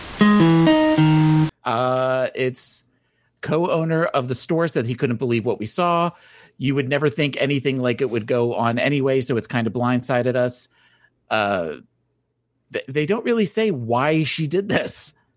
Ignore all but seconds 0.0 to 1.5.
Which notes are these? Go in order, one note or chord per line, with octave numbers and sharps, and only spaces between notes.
G#3
E3
D#4
D#3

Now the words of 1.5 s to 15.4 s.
Uh, it's co-owner of the store said he couldn't believe what we saw. You would never think anything like it would go on anyway, so it's kind of blindsided us. Uh, th- they don't really say why she did this,